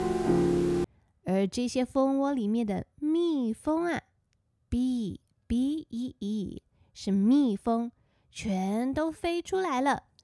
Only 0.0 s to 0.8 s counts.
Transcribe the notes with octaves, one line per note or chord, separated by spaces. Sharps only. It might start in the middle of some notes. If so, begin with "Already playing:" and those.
Already playing: D2 F3 F#4 G4
D#2 C#3 F3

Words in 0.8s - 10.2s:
而这些蜂窝里面的蜜蜂啊，bee b e e 是蜜蜂，全都飞出来了。